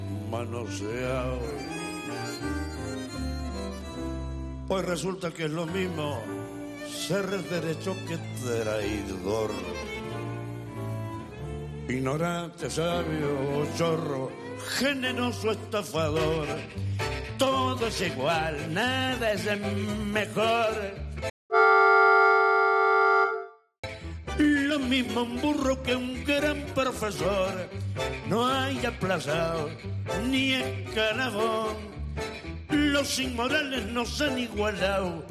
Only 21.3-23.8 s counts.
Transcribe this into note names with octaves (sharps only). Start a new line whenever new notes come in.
G4 A4 F5